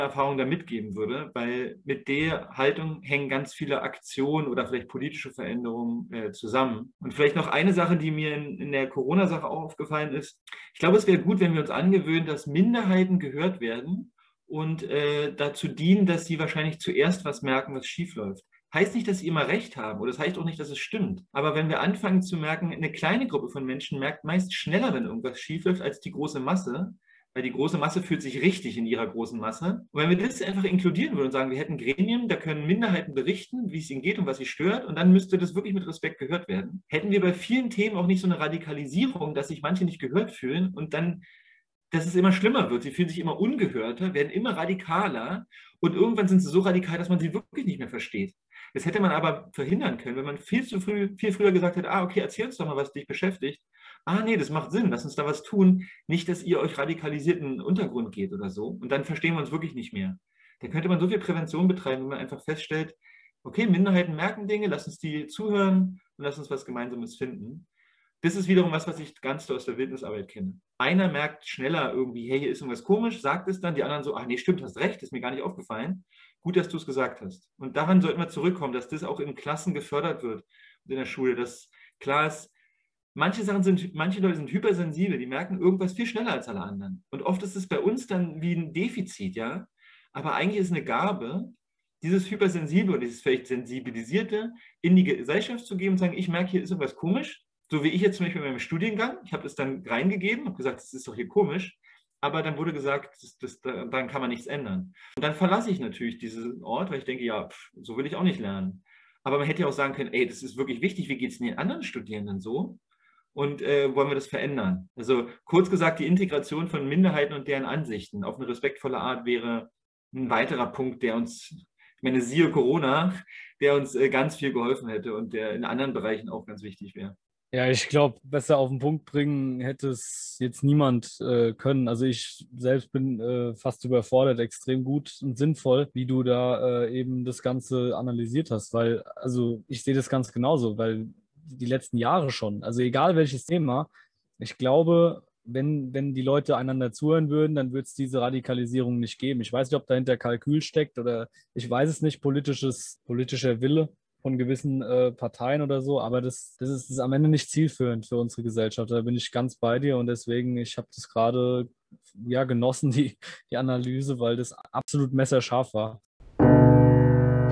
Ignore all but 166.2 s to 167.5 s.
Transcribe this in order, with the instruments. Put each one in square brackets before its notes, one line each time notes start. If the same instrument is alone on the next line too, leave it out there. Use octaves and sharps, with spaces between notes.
[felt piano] D2 B2